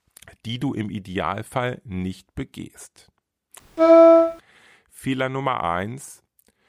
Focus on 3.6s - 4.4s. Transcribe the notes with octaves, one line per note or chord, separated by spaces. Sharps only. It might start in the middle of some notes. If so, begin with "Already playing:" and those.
E4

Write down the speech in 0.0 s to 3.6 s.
die du im Idealfall nicht begehst.